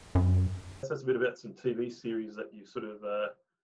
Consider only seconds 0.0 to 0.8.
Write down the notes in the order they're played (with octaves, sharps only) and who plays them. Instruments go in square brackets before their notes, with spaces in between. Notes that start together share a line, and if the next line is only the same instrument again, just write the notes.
[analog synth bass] F#2